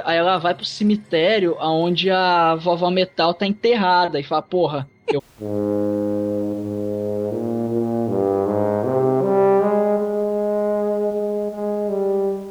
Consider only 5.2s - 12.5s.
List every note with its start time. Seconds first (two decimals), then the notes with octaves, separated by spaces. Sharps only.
5.41 G#2
6.55 G#2
7.31 A#2
7.69 A#2
8.08 G2
8.46 G#2
8.84 C3
9.22 G3
9.60 G#3
9.98 G#3
11.12 G#3
11.51 G#3
11.89 G3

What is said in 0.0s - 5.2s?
Aí ela vai pro cemitério onde a vovó metal tá enterrada e fala, porra, eu